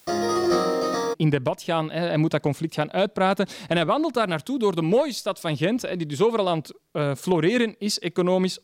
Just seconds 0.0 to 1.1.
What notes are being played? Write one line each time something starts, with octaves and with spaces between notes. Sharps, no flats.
G#2 C#4 F4
A#4
G#4
F#4
F4
F#3 A#3 C4 D#4
D#4
A#3 C#4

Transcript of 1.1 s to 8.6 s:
in debat gaan, hè, hij moet dat conflict gaan uitpraten. En hij wandelt daar naartoe door de mooie stad van Gent, hè, die dus overal aan het uh, floreren is, economisch,